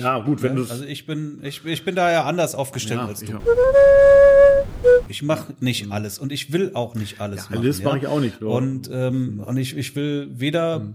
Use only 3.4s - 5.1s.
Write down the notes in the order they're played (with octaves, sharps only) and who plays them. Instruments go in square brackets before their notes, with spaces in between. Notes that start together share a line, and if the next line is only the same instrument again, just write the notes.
[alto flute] A#4
B4
C5
C#5
B4